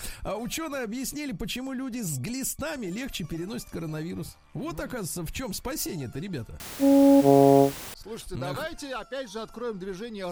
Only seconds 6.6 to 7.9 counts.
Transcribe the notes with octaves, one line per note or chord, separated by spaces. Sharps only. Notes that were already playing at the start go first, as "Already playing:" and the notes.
C#4
C#3